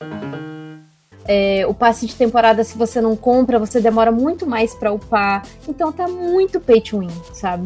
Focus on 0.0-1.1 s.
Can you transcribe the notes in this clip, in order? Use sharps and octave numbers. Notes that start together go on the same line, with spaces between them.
D#3
G#2
C#3
D#3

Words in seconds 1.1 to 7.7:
É, o passe de temporada, se você não compra, você demora muito mais pra upar. Então tá muito pay to win, sabe?